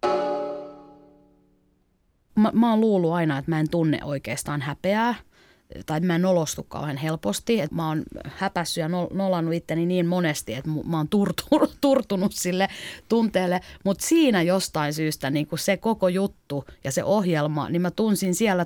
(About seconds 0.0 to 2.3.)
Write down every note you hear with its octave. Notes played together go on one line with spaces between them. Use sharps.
D3 F#3 G#4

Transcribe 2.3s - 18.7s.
Mä, mä oon luullut aina, että mä en tunne oikeastaan häpeää tai mä en nolostu kauhean helposti. Että mä oon häpässyt ja nolannut itteni niin monesti, että mä oon turtunut, sille tunteelle. Mutta siinä jostain syystä niin se koko juttu ja se ohjelma, niin mä tunsin siellä